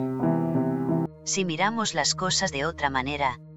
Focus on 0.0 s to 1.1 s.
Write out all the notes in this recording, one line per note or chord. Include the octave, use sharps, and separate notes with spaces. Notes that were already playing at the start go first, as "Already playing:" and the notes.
Already playing: C3
E3 B3
C3
E3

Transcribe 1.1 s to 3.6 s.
si miramos las cosas de otra manera,